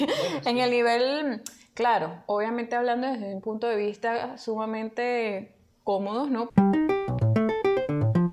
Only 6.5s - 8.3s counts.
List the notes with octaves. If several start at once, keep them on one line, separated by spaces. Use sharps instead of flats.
G3
D#4
G4
B1
A2
A3
A4
G4
C5
D3
A2
F3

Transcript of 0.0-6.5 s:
en el nivel, claro, obviamente hablando desde un punto de vista sumamente cómodos, ¿no?